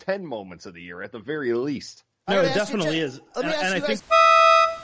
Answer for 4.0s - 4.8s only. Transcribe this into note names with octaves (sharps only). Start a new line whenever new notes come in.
E5 D#6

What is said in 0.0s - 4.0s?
10 moments of the year at the very least. No, it ask you, definitely Jack- is. Let me And- ask and you I guys